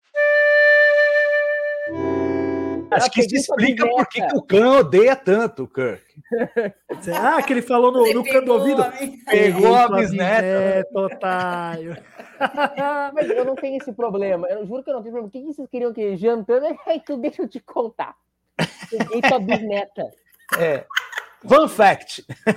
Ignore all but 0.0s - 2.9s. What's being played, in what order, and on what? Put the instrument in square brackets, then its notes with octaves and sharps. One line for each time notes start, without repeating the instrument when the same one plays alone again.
[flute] D5
[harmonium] F#2 C3 E4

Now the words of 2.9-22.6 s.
Acho que isso explica por que o Khan odeia tanto o Kirk. ah, que ele falou no, no canto do ouvido. Pegou a bisneta. otário. Mas eu não tenho esse problema. Eu juro que eu não tenho problema. O que vocês queriam que jantando? Então deixa eu te contar. Peguei tua bisneta. É. Fun fact.